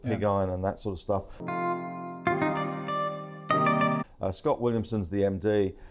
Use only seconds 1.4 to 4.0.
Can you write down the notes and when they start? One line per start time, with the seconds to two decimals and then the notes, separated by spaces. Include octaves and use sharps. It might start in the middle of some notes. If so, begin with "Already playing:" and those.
Already playing: C3 F3 A3 C4 D#4
1.48 F4
2.26 D#3 G3 C4 F4 G4
2.42 D#4
2.57 D5
2.88 D5
3.50 C3 D#3 G3 A#3 D#4 D#5
3.66 D5
3.81 D5